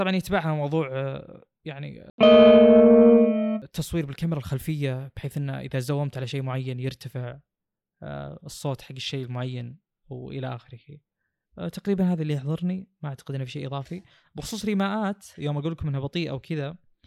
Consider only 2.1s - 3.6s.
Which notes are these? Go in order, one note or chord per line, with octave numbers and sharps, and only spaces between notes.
A3 A#3 D#5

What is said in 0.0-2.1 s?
طبعا يتبعها موضوع يعني